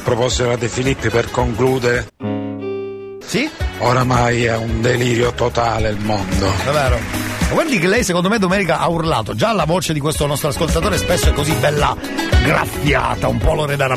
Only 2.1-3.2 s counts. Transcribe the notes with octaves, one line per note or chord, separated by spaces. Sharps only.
G#2 C#4
G4